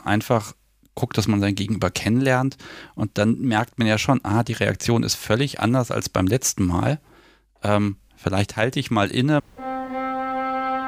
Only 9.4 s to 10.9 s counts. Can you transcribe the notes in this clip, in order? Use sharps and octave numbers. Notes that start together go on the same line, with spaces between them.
C4
C4